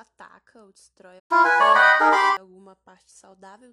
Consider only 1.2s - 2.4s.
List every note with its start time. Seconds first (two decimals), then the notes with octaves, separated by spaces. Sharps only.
1.31 E4 F4
1.45 B4 G#5
1.60 A3 C#5 D5
1.75 D#5 F#5 G5 B5
2.00 D#4 G#4 A#4
2.12 G4 B5 C6 D6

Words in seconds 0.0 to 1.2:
ataca ou destrói